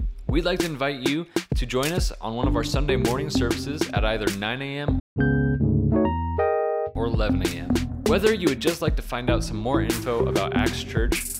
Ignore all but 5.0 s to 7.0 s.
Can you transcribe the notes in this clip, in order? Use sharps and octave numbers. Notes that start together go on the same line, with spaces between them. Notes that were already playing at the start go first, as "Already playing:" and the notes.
G#1 C#2 C#3 B3 G6
D2 G#2 C#3
A3 D#4 F#4 C#5
E2 A#5
G#4 A#4 D#5 G5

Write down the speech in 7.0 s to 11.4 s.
or 11 a.m. Whether you would just like to find out some more info about Acts Church,